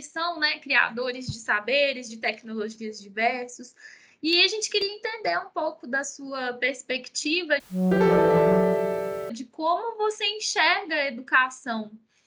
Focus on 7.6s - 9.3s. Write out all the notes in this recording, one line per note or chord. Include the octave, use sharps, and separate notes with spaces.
F#3
E3 G4
F#3
A4
F3
D5
E3
E5
F#3